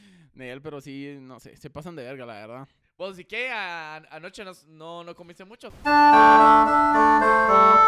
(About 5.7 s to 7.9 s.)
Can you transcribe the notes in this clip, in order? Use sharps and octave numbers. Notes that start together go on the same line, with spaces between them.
D4 A5
A3 G5
D4 E5
D4 E5
A3 D5
A3 C5
G3 A4